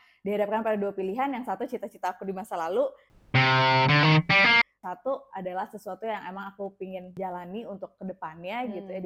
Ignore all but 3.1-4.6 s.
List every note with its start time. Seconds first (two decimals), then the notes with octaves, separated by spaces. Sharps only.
3.35 C3
3.89 D3
4.04 D#3
4.31 G3
4.45 A#3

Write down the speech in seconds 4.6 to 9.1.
satu adalah sesuatu yang emang aku pingin jalani untuk ke depannya gitu ya, Hmm.